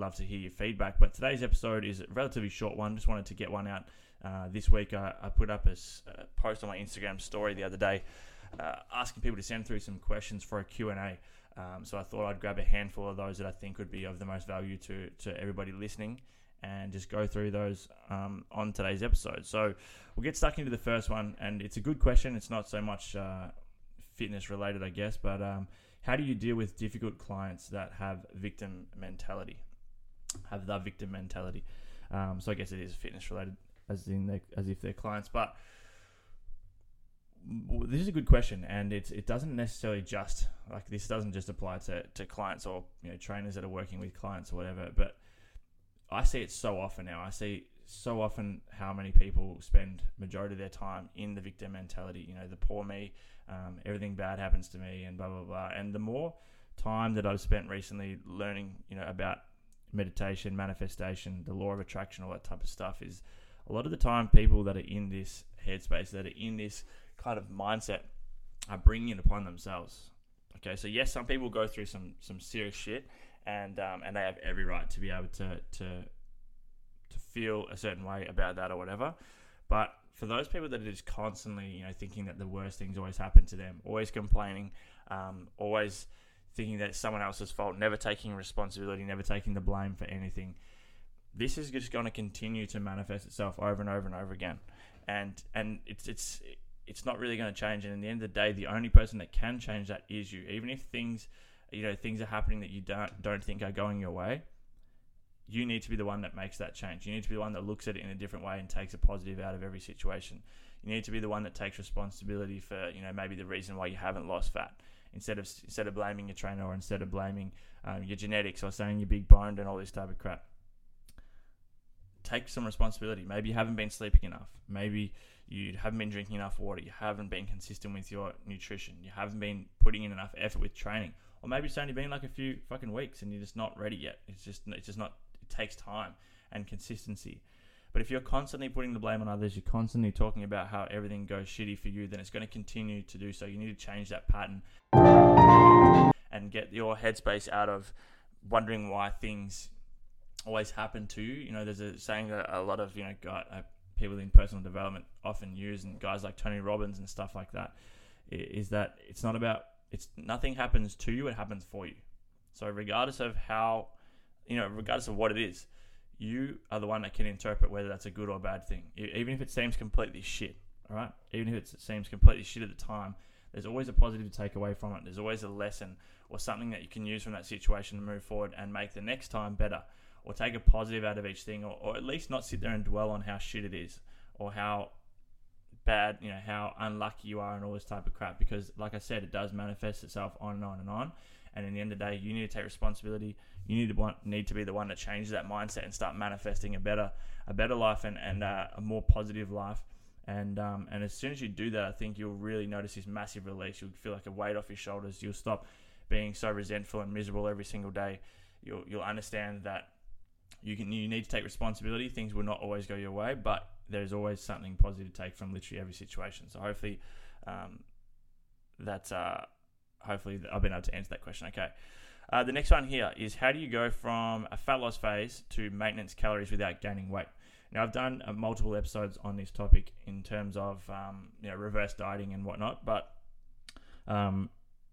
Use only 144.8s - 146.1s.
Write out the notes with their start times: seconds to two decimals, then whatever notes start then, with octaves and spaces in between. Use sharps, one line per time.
144.93 A#1 A#2 F3 G5
145.04 D5
145.15 F5
145.37 A#1 A#2 F3 A#5
145.48 C6
145.59 C6
145.70 A#5
145.81 F1 F2 D3 G5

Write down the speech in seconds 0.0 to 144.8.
love to hear your feedback. But today's episode is a relatively short one. Just wanted to get one out uh, this week. I, I, put up a, post on my Instagram story the other day, uh, asking people to send through some questions for a Q and A. Um, so I thought I'd grab a handful of those that I think would be of the most value to to everybody listening. And just go through those um, on today's episode. So we'll get stuck into the first one, and it's a good question. It's not so much uh, fitness related, I guess, but um, how do you deal with difficult clients that have victim mentality? Have the victim mentality. Um, so I guess it is fitness related, as in as if they're clients. But this is a good question, and it it doesn't necessarily just like this doesn't just apply to, to clients or you know trainers that are working with clients or whatever. But I see it so often now. I see so often how many people spend majority of their time in the victim mentality. You know, the poor me, um, everything bad happens to me, and blah blah blah. And the more time that I've spent recently learning, you know, about meditation, manifestation, the law of attraction, all that type of stuff, is a lot of the time people that are in this headspace, that are in this kind of mindset, are bringing it upon themselves. Okay, so yes, some people go through some some serious shit, and um, and they have every right to be able to to to feel a certain way about that or whatever. But for those people that are just constantly, you know, thinking that the worst things always happen to them, always complaining, um, always thinking that it's someone else's fault, never taking responsibility, never taking the blame for anything, this is just going to continue to manifest itself over and over and over again, and and it's it's it's not really going to change. And in the end of the day, the only person that can change that is you. Even if things, you know, things are happening that you don't don't think are going your way, you need to be the one that makes that change. You need to be the one that looks at it in a different way and takes a positive out of every situation. You need to be the one that takes responsibility for, you know, maybe the reason why you haven't lost fat. Instead of instead of blaming your trainer or instead of blaming um, your genetics or saying you're big boned and all this type of crap. Take some responsibility. Maybe you haven't been sleeping enough. Maybe you haven't been drinking enough water. You haven't been consistent with your nutrition. You haven't been putting in enough effort with training. Or maybe it's only been like a few fucking weeks and you're just not ready yet. It's just it's just not it takes time and consistency. But if you're constantly putting the blame on others, you're constantly talking about how everything goes shitty for you, then it's going to continue to do so. You need to change that pattern